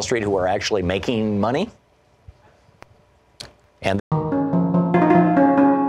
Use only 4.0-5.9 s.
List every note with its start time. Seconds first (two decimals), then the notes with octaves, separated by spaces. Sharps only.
4.12 D#3
4.32 C#4
4.53 F3
4.74 F3
4.94 F3 F4
5.02 D#4
5.10 F4
5.15 F3
5.37 C#4
5.58 C#4